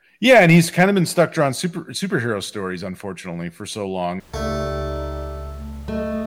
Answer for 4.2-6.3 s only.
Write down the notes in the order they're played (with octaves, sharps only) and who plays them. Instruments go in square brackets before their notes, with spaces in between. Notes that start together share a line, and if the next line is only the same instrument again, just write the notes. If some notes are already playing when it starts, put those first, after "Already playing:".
[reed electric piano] C#2 [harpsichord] A3 [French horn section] D#4 G4 D5
[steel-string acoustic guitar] A3 [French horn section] D#5